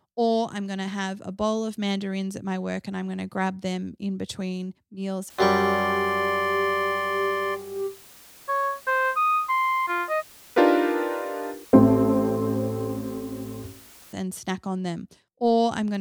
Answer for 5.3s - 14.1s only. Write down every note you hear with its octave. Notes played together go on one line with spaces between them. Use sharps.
F#2 G3 G4 D5 C6 C#6
C#5
C5
D#6
C6
F4
D#5
D4 D#4 F4 G4 A#4 B4
A1 A3 C4 A4 C5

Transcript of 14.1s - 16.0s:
and snack on them. Or I'm going